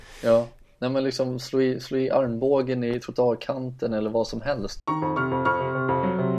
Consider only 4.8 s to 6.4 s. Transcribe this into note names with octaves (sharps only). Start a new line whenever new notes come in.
D#3 A#5 C#6
F2
C3 C#6 F6
F2
F2 C#6 F6
C3
C3
F2
F#3
C3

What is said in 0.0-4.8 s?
Ja. Nej men liksom slå i, slå i armbågen i trottoarkanten eller vad som helst.